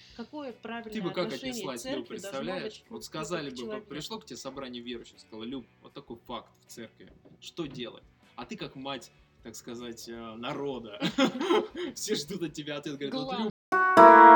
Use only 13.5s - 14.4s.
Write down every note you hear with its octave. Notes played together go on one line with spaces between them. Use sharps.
F#4
A3 A#3 E4 F#4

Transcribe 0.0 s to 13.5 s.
какое правильное Ты бы как отнеслась, церкви Люб, представляешь? Вот сказали бы, вот человеку? пришло к тебе собрание верующих, сказала, Люб, вот такой факт в церкви, что делать? А ты как мать, так сказать, э, народа, все ждут от тебя ответ, говорят, вот Глаз.